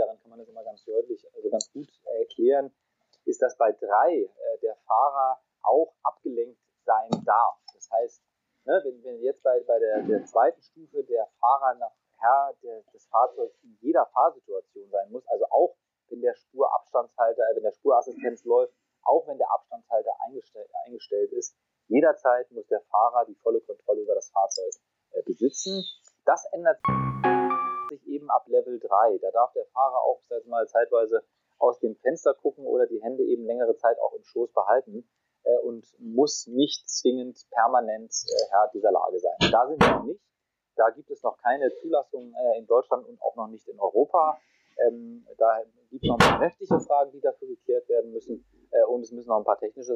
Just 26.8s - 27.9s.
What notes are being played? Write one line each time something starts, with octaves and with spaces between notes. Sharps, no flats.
C2 C#6
C4 F#4 G#5
D6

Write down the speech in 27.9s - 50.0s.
sich eben ab Level 3. Da darf der Fahrer auch mal, zeitweise aus dem Fenster gucken oder die Hände eben längere Zeit auch im Schoß behalten äh, und muss nicht zwingend permanent äh, Herr dieser Lage sein. Da sind wir noch nicht. Da gibt es noch keine Zulassung äh, in Deutschland und auch noch nicht in Europa. Ähm, da gibt es noch ein paar rechtliche Fragen, die dafür geklärt werden müssen. Äh, und es müssen noch ein paar technische